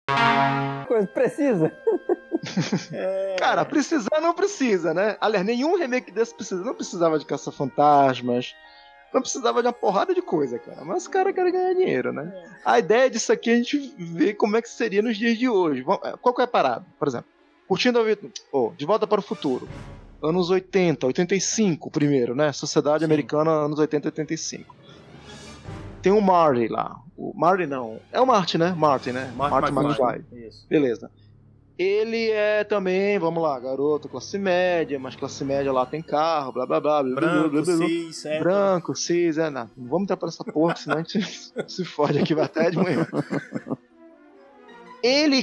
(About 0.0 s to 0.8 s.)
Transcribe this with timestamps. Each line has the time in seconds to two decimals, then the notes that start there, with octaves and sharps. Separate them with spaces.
0.08 C#3
0.17 A#3
0.25 C#3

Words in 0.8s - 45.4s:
coisa, precisa. é... Cara, precisar não precisa, né? Aliás, nenhum remake desse precisa. Não precisava de caça-fantasmas. Não precisava de uma porrada de coisa, cara. Mas os caras querem ganhar dinheiro, né? É. A ideia disso aqui é a gente ver como é que seria nos dias de hoje. Qual que é a parada? Por exemplo, curtindo a vida. Oh, de volta para o futuro anos 80, 85 primeiro, né? Sociedade Sim. Americana, anos 80 e 85. Tem o Marty lá. O Marty não. É o Marty, né? Marty, né? Marty, Marty McFly. Isso. Beleza. Ele é também, vamos lá, garoto, classe média, mas classe média lá tem carro, blá blá blá. Branco, blá, blá, blá, cis, certo. Branco, cis, é, não. Não vamos entrar pra essa porra, senão a gente se fode aqui, vai até de manhã. Ele